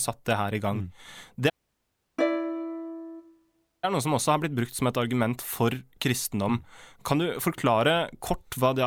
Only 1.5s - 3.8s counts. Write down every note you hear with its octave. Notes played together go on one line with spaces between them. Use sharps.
E4 D5